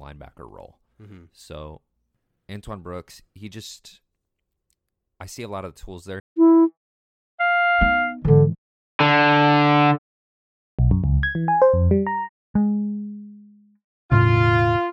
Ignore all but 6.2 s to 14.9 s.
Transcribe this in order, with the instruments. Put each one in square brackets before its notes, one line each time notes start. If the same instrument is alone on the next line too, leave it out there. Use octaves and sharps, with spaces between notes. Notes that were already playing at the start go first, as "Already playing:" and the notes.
[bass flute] E4
[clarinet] F5
[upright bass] B3 D#4
[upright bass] G#2 E3 [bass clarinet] D3
[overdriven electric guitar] D3
[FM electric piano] B1
F#2
C#2
G#6
E3
G#5
C5
F2
G3
A#5
[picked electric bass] G#3
[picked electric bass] E1 A2 C#3 [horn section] F4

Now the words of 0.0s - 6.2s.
linebacker role. So, Antoine Brooks, he just, I see a lot of the tools there.